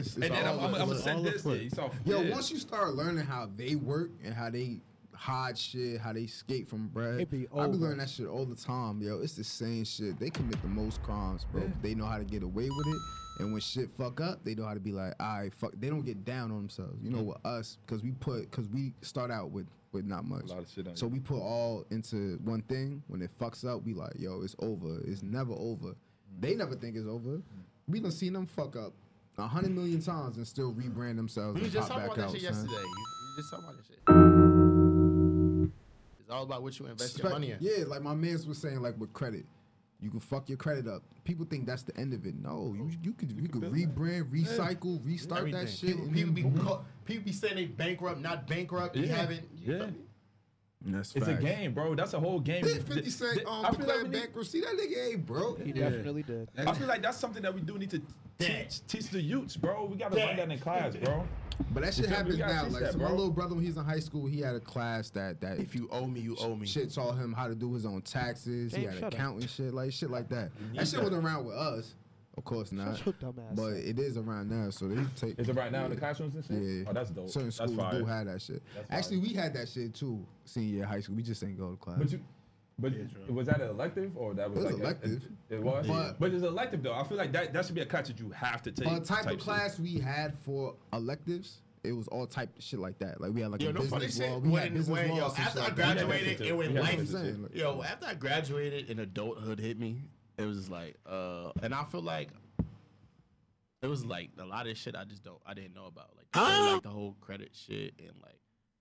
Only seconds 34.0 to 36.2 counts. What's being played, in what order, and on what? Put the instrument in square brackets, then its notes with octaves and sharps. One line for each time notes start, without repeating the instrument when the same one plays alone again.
[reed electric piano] F2 E3 D#4 F#4 E6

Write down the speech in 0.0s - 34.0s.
just- And it's then all I'm, a I'm, I'm gonna It's send all this. flip. Yeah, he saw. Yo, once you start learning how they work and how they hide shit, how they escape from bread, It be I be over. learning that shit all the time, yo. It's the same shit. They commit the most crimes, bro. They know how to get away with it. And when shit fuck up, they know how to be like, all right, fuck. They don't get down on themselves. You know, with us, because we put, because we start out with with not much. A lot of shit on so you. we put all into one thing. When it fucks up, we like, yo, it's over. It's never over. Mm. They never think it's over. Mm. We done seen them fuck up a hundred million times and still rebrand themselves We and just pop back about that out. shit son. yesterday. You, you just talking about this shit.